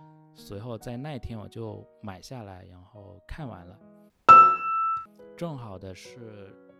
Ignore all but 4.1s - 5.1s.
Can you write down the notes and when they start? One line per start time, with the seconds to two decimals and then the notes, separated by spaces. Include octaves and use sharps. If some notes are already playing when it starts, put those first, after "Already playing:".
4.29 E6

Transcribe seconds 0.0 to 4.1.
随后在那天我就买下来，然后看完了。